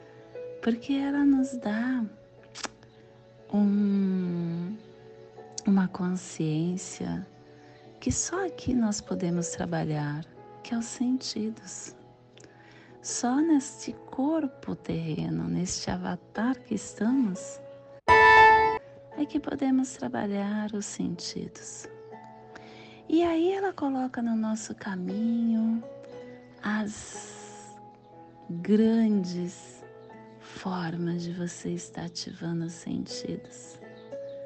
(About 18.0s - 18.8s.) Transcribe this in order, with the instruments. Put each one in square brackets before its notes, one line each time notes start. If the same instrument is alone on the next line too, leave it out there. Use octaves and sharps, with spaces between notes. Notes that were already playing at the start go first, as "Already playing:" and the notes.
[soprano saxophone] A4 [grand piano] B5
[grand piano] A5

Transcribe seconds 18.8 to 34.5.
é que podemos trabalhar os sentidos. E aí ela coloca no nosso caminho as grandes forma de você estar ativando os sentidos,